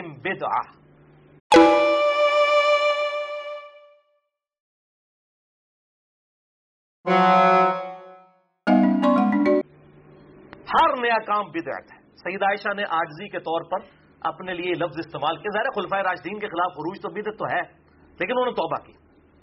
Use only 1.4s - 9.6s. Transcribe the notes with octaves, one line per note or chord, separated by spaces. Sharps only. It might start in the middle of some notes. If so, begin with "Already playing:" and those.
E4 B4 D5 G#5
F3 F#3
G3 B3 D#4 D#5 F5 F#5
C#4
B3 C#4 D5 C6 C#6
G#3 F#5
D4
D4 F#4 D5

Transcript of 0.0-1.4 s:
بد